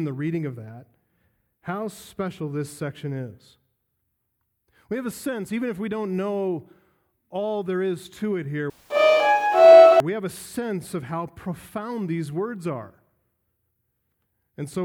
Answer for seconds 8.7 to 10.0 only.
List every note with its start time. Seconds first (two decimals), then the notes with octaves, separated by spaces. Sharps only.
8.92 D5 D#5
9.22 G#5
9.54 F#4 E5